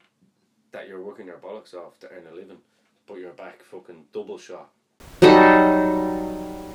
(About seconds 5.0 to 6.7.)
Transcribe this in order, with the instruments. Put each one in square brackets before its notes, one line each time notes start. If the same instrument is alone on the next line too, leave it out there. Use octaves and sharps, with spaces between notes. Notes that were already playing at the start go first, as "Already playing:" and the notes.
[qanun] F#3 G3 D#4 A4